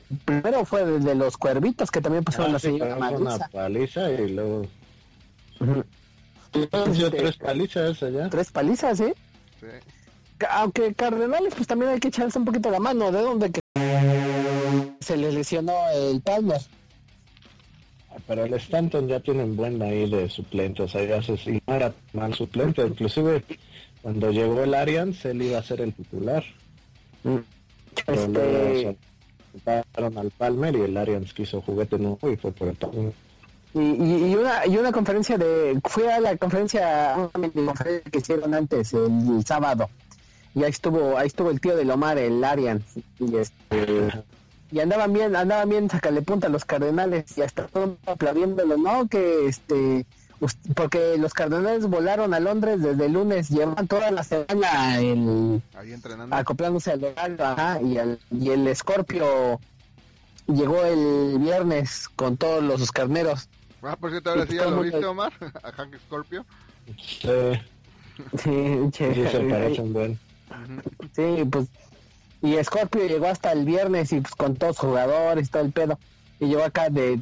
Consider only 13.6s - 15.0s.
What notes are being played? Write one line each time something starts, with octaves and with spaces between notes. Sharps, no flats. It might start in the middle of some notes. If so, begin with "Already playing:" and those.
C#3